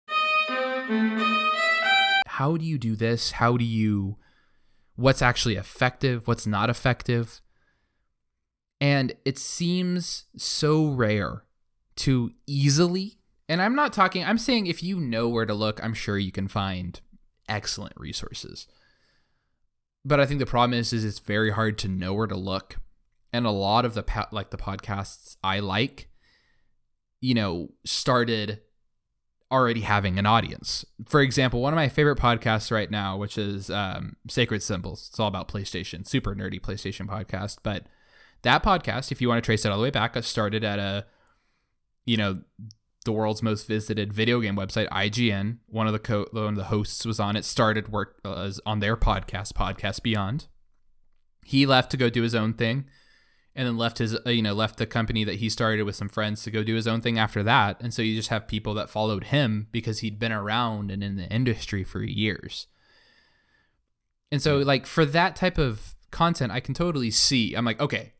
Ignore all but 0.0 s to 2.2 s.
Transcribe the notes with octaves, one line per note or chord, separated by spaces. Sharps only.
D#5
C4
A3
D#5
E5
G5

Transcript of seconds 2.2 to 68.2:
How do you do this? How do you what's actually effective, what's not effective? And it seems so rare to easily, and I'm not talking, I'm saying if you know where to look, I'm sure you can find excellent resources. But I think the problem is, is it's very hard to know where to look and a lot of the pa- like the podcasts I like, you know, started already having an audience. For example, one of my favorite podcasts right now, which is um, Sacred Symbols. It's all about PlayStation, super nerdy PlayStation podcast. But that podcast, if you want to trace it all the way back, started at a, you know, the world's most visited video game website, IGN. One of the co- one of the hosts was on it. Started work uh, on their podcast, Podcast Beyond. He left to go do his own thing and then left his uh, you know left the company that he started with some friends to go do his own thing after that and so you just have people that followed him because he'd been around and in the industry for years and so like for that type of content i can totally see i'm like okay